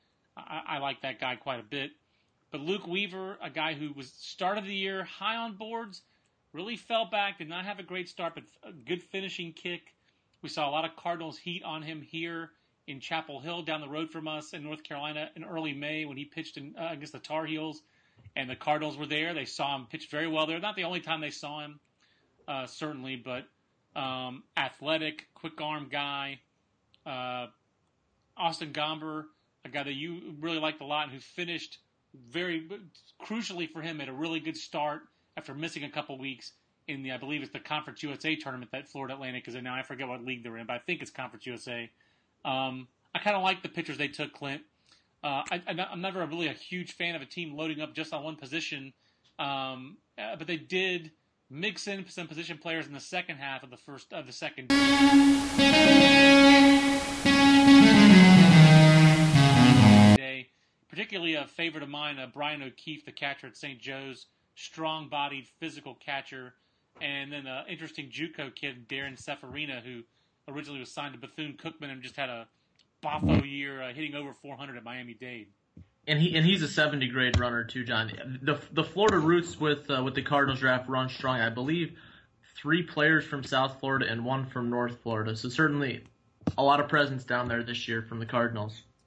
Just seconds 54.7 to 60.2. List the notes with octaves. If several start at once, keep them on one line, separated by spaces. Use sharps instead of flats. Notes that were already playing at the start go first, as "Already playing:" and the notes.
Already playing: C#4
C#4
D#4
C#4
C#4
C#4
C#4
A3
G#3
F#3
F#3
E3
D#3
C#3
B2
G#2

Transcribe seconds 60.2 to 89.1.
day. Particularly a favorite of mine, uh, Brian O'Keefe, the catcher at St. Joe's, strong-bodied, physical catcher, and then an interesting JUCO kid, Darren Seferina, who originally was signed to Bethune Cookman and just had a boffo year, uh, hitting over 400 at Miami Dade. And he and he's a 70 grade runner too, John. The the Florida roots with uh, with the Cardinals draft run strong. I believe three players from South Florida and one from North Florida. So certainly a lot of presence down there this year from the Cardinals.